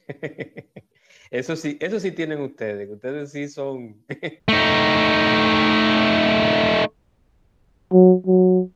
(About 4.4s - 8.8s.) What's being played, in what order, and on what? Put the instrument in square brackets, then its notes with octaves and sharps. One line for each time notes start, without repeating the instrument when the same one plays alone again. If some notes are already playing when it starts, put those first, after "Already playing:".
[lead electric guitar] A3 D#4
[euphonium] F#3
F#3